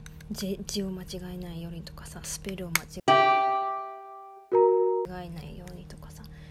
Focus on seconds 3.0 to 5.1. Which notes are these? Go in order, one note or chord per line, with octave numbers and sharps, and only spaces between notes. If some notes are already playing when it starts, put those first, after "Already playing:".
G4 E5 F#7
F#4 A#4 A#5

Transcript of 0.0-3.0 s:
字を間違えないようにとかさスペルを間